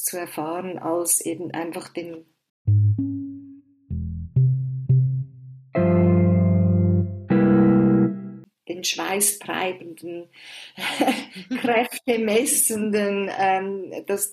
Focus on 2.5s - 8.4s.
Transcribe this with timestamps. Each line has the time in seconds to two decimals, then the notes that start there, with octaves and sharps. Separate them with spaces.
2.67 G#2
2.98 C#4
3.90 E1
4.36 C3
4.89 C3
5.75 G2 E3 F3 F4 C5 E5
7.30 C3 G3 G#3 A#3 E4 B4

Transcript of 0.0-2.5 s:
zu erfahren, als eben einfach den,